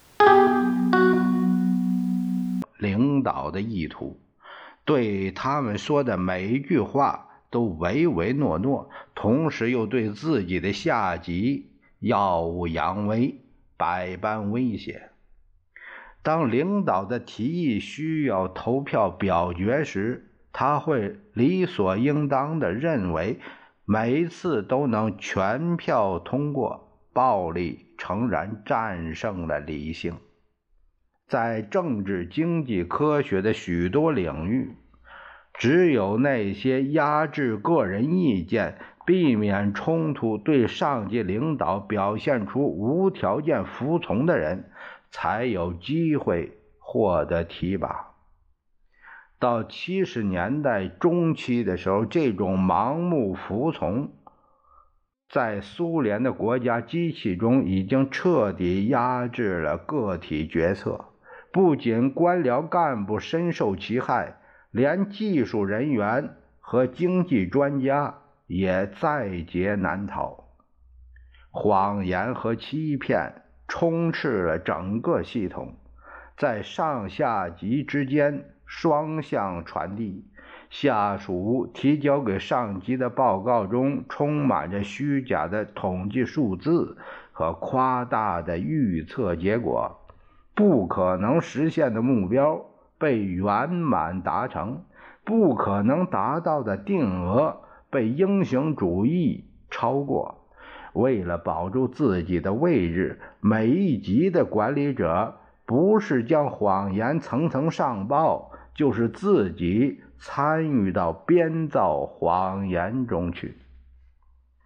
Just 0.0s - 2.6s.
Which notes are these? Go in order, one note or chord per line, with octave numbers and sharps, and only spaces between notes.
G#4
B3 G4
B3
F#3
F#3
F#3 F#4
B3
F#3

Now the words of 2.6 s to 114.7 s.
领导的意图，对他们说的每一句话。都唯唯诺诺，同时又对自己的下级耀武扬威，百般威胁。当领导的提议需要投票表决时，他会理所应当地认为每一次都能全票通过，暴力诚然战胜了理性。在政治、经济、科学的许多领域。只有那些压制个人意见、避免冲突、对上级领导表现出无条件服从的人，才有机会获得提拔。到七十年代中期的时候，这种盲目服从，在苏联的国家机器中已经彻底压制了个体决策。不仅官僚干部深受其害。连技术人员和经济专家也在劫难逃，谎言和欺骗充斥了整个系统。在上下级之间双向传递。下属提交给上级的报告中充满着虚假的统计数字和夸大的预测结果，不可能实现的目标被圆满达成，不可能达到的定额被英雄主义超过。为了保住自己的位置，每一级的管理者不是将谎言层层上报，就是自己参与到编造谎言中去。